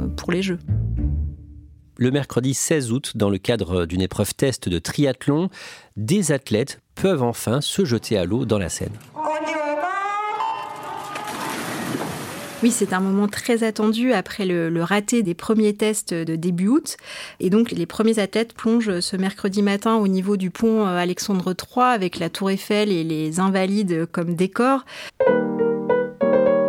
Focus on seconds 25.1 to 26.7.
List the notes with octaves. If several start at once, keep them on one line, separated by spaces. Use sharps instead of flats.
C5
D#3 G3 A#3 B4
A#4
B4
D#3 G3 A#3 C#5
C5
C#5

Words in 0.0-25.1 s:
pour les Jeux le mercredi 16 août, dans le cadre d'une épreuve test de triathlon, des athlètes peuvent enfin se jeter à l'eau dans la Seine. Oui, c'est un moment très attendu après le, raté des premiers tests de début août. Et donc, les premiers athlètes plongent ce mercredi matin au niveau du pont euh, Alexandre III avec la Tour Eiffel et les Invalides comme décor.